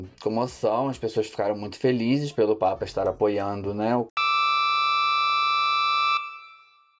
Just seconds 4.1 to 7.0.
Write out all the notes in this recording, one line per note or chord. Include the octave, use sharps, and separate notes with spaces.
D6 E6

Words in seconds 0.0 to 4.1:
comoção, as pessoas ficaram muito felizes pelo Papa estar apoiando, né,